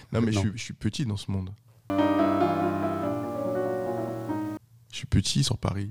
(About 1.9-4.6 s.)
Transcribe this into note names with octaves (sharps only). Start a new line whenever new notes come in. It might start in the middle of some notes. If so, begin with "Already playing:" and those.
Already playing: G2 D4
G3 D#4
G2 E4
E3 F4
G2 F4
G3 E4
A#2 D4
A#2 D4
C#4
F#3
F#4
F#3 F4
A#2
E4
A#2
G#2 D#4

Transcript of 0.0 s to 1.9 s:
Non, mais je suis petit dans ce monde.